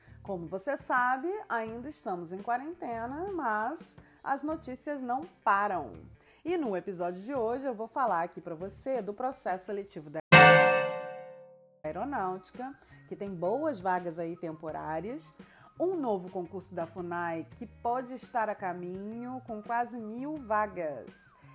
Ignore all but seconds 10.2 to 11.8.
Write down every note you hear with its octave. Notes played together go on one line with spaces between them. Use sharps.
C5 D5 F#5 A5 A#5